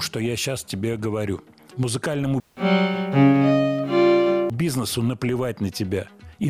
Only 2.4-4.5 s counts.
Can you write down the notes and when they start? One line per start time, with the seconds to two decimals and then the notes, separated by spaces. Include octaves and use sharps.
2.59 F#3 G3
3.13 C#3
3.43 D#5
3.85 G3 F4 D5